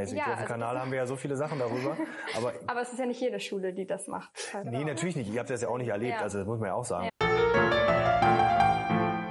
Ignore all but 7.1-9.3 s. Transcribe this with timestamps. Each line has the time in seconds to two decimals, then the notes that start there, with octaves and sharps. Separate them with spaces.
7.21 A#1 A4
7.37 A#4
7.54 A#2 A3 C#5
7.72 D5
7.88 A#1 E5
8.05 F5
8.22 A#2 A3 G5
8.39 G5
8.50 F5
8.56 A1 G5
8.89 A2 F3 A3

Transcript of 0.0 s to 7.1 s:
Jetzt Ja, auf dem also Kanal haben wir ja so viele Sachen darüber. Aber Aber es ist ja nicht jede Schule, die das macht. Halt. nee, natürlich nicht. Ihr habt das ja auch nicht erlebt. Also das muss man ja auch sagen.